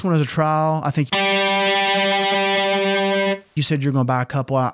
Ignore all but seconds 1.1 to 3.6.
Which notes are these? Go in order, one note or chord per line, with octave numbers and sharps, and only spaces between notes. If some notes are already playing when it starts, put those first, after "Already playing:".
G3 G4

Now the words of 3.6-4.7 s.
you said you're going to buy a couple. I,